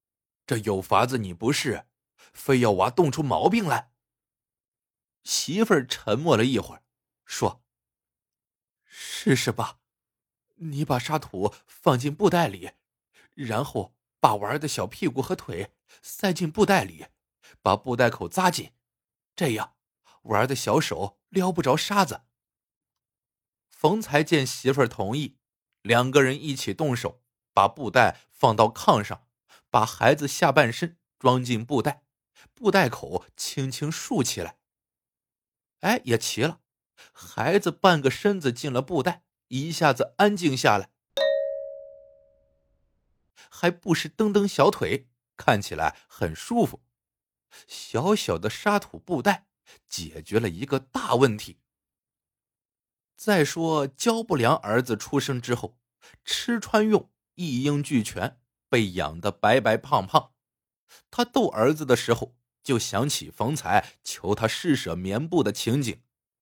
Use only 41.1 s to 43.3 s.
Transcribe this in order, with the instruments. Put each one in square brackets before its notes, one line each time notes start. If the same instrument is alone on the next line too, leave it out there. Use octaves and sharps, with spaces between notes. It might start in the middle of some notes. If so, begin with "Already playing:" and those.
[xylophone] C#5 D#5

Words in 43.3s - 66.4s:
还不时蹬蹬小腿，看起来很舒服。小小的沙土布袋解决了一个大问题。再说焦不良儿子出生之后，吃穿用一应俱全，被养得白白胖胖。他逗儿子的时候，就想起冯才求他施舍棉布的情景。